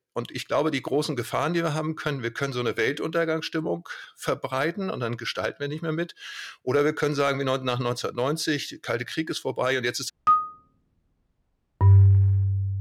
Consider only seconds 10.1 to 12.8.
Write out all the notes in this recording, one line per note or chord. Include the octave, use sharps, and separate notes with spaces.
D#6
G2